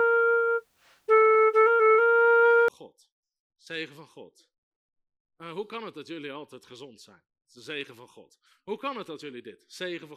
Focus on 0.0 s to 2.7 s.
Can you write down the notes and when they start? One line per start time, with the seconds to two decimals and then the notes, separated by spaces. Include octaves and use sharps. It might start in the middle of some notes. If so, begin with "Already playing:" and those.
Already playing: A#4
1.08 A4
1.53 A4
1.66 A#4
1.79 A4
1.98 A#4